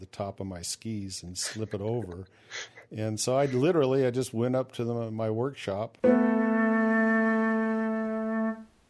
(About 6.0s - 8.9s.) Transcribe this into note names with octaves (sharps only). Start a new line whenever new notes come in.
A3 B3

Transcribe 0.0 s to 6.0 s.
the top of my skis and slip it over. and so I literally, I just went up to the, my workshop